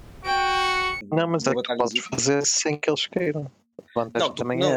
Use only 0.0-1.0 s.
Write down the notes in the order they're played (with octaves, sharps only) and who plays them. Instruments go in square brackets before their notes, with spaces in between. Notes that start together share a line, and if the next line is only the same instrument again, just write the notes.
[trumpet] F#4 [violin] G5 D7
[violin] C#7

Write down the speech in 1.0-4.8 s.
Não, mas é que batalha podes de- fazer sem que eles queiram. A vantagem não, tu- também não, é.